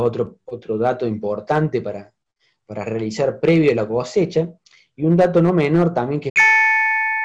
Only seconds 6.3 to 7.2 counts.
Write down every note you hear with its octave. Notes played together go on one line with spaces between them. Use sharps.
A5 A6 C#7 D#7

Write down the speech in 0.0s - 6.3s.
otro, otro dato importante para, para realizar previo a la cosecha. Y un dato no menor también que